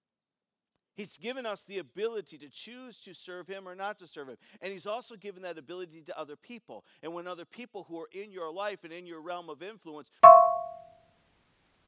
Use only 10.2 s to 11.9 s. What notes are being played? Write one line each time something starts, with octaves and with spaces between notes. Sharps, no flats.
E5 F5 C6 C#6 E6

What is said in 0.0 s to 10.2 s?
He's given us the ability to choose to serve Him or not to serve Him. And He's also given that ability to other people. And when other people who are in your life and in your realm of influence